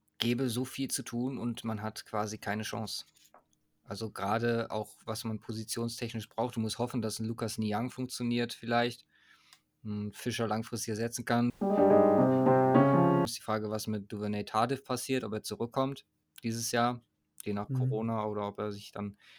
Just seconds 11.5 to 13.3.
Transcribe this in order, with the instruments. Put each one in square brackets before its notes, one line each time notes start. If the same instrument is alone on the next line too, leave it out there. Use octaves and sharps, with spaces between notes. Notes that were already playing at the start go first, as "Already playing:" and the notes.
[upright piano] G3
G#3
G2 G3
G#2 G#3
C3 C4
C3 C4
C#3 C#4
F3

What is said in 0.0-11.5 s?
gäbe so viel zu tun und man hat quasi keine Chance. Also gerade auch, was man positionstechnisch braucht, du musst hoffen, dass ein Lukas Niang funktioniert vielleicht, ein Fischer langfristig ersetzen kann.